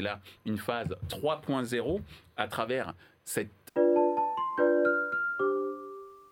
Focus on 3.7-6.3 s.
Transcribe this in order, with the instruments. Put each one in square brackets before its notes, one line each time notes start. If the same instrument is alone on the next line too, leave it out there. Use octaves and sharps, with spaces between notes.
[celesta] D4 F4 B4 D5
A5
A5
C6
D4 F4 B4 D5 G6
F6
F6
D4 G4 C5 D6